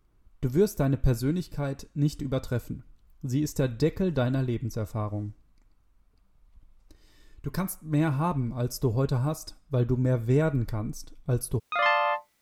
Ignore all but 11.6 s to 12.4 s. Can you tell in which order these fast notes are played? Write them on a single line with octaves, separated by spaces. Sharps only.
D#6 F5 D5 C6 A5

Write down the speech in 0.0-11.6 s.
Du wirst deine Persönlichkeit nicht übertreffen. Sie ist der Deckel deiner Lebenserfahrung. Du kannst mehr haben, als du heute hast, weil du mehr werden kannst, als du